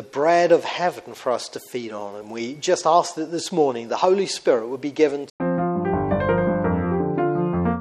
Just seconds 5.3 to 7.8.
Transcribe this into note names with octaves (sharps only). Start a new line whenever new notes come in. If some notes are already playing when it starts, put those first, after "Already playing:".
F3 C4
F3 F4
G2
G4
G1
G1 D5
C5
F3 A#4
C5
G2
F2 A#4
F3
G4
D3
D3 F4
F3
F2
A#3